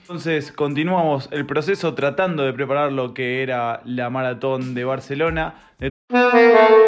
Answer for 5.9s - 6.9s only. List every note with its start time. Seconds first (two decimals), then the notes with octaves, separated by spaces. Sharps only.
6.13 B3
6.32 A#3
6.53 A3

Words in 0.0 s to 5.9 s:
Entonces continuamos el proceso tratando de preparar lo que era la maratón de Barcelona, de